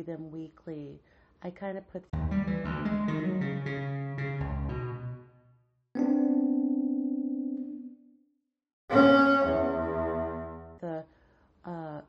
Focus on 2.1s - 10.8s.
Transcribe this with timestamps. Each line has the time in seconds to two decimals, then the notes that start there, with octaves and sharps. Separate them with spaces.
2.13 D#2
2.31 G3
2.47 E3
2.64 D2
2.85 G#3
3.08 D#3
3.24 F#3
3.41 C#3
3.66 C#3
4.18 C#3
4.40 C#2
4.69 B2
5.95 B3 C4 D4
8.90 C#4
9.45 E2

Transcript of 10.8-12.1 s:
the uh,